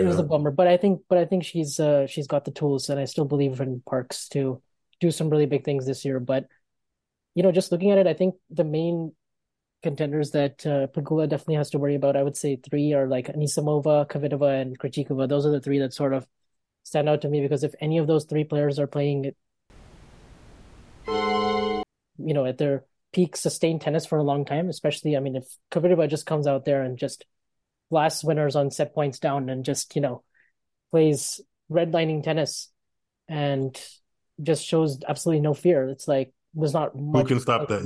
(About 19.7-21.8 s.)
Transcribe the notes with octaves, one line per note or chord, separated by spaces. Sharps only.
G#2 A4 F#5 C6